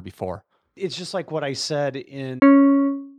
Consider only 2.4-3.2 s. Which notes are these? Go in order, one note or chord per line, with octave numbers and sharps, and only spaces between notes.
C#4